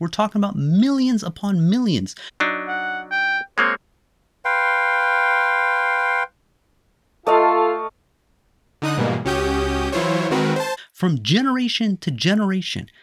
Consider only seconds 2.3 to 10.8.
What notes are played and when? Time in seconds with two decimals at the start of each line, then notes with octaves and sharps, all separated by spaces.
2.40 F#3 D4 D#4
2.68 F#5
3.11 G5
3.58 G#3 A#3 C4 C#5
4.45 B4 F5 G5 C6
7.27 A3 F4 A4 D#5 F5
8.82 D3 D#4 D#6 F#6
8.97 G#2 B2 E3 G3 G#3 A#3
9.25 C#2 C#4 F#4 G4 D#6 G6
9.92 E3 F#3 E4 F4 C5 C#5
10.30 D#3 G#3 C4 F#4 A#4 B4
10.56 C5 A5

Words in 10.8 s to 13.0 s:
from generation to generation.